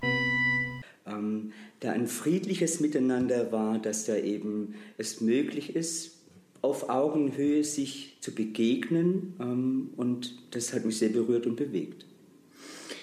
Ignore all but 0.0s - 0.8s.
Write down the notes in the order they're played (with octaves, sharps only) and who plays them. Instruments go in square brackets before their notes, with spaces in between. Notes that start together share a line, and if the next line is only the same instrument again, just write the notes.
[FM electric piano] C3 B3 [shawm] B5